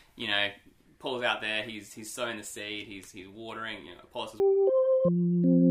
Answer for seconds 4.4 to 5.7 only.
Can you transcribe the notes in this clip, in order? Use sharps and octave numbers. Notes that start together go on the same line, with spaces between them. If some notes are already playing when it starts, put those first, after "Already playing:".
Already playing: G4
C5
F3
C4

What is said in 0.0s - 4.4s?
you know, Paul's out there, he's he's sowing the seed, he's he's watering, you know, Apollos is